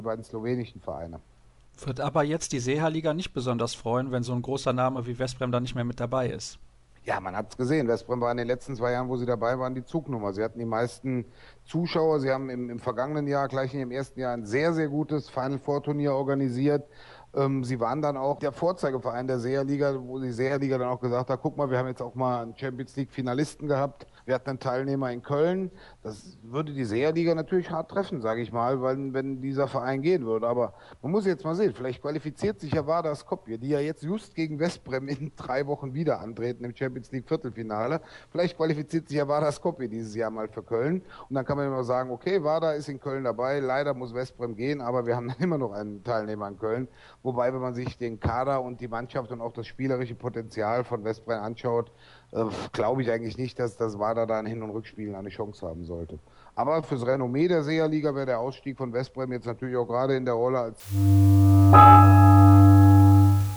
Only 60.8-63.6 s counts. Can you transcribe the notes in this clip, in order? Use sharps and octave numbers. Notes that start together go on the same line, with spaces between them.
G2
G#5 D#6 E6